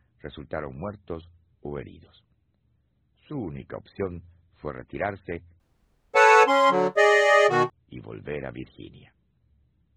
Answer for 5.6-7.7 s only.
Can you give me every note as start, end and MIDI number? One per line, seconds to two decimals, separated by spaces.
6.15 6.43 69
6.15 6.43 71
6.15 6.43 73
6.15 6.43 78
6.15 6.43 81
6.48 6.70 61
6.48 6.70 84
6.70 6.87 50
6.70 6.87 54
6.97 7.47 68
6.97 7.47 74
6.97 7.47 75
7.50 7.63 47
7.50 7.63 51
7.50 7.63 66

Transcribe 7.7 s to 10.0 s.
y volver a Virginia.